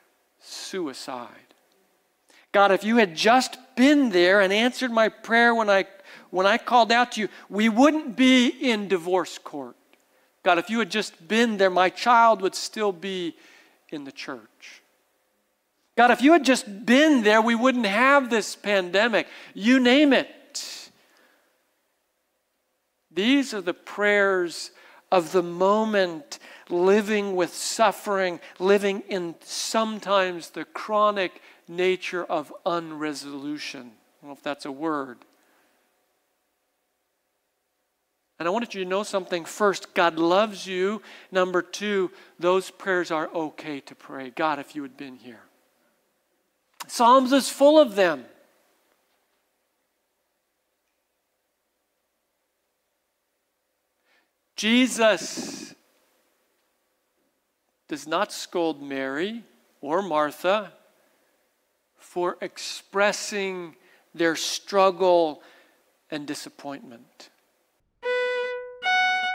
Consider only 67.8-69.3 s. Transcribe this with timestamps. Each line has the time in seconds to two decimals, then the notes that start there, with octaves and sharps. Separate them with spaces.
68.04 B4
68.83 F#5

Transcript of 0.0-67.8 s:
suicide. God, if you had just been there and answered my prayer when I, when I called out to you, we wouldn't be in divorce court. God, if you had just been there, my child would still be in the church. God, if you had just been there, we wouldn't have this pandemic. You name it. These are the prayers of the moment, living with suffering, living in sometimes the chronic nature of unresolution. I don't know if that's a word. And I wanted you to know something first God loves you. Number two, those prayers are okay to pray. God, if you had been here. Psalms is full of them. Jesus does not scold Mary or Martha for expressing their struggle and disappointment.